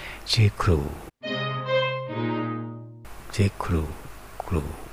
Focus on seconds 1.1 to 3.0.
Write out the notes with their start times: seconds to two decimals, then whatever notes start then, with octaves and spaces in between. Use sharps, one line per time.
1.24 C3 G#3 D#5
1.66 C5
2.09 A#2 G#3 D#4